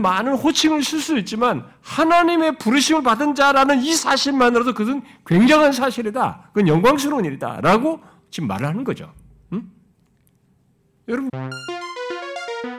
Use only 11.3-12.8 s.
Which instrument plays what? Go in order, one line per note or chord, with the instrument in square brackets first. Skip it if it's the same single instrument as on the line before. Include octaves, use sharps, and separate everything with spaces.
[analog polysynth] C3
F6
F4
C6
B4
F4
C#5
F5
A#4
B3